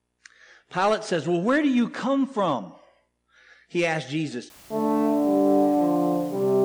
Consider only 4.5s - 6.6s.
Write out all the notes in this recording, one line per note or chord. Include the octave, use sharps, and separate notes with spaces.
D3 A3
G3
F3
C3 G3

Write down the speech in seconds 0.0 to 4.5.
Pilate says, well, where do you come from? He asked Jesus.